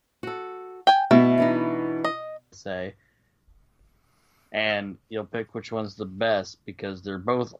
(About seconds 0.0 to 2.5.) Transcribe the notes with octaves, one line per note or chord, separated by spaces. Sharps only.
F#4 A4
G5 G#5
B2 A3 E4
E3 D4 D#4
D#5